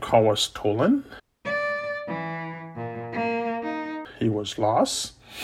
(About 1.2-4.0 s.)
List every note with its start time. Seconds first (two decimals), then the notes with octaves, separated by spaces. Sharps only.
1.45 D5
2.07 E3
2.76 A#2
3.12 A#3
3.62 D#4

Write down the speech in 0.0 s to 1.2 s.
car was stolen,